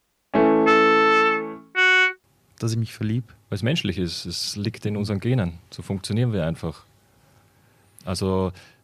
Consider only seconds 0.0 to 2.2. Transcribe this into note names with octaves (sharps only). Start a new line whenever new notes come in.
E3 A3 C#4
A4
F#4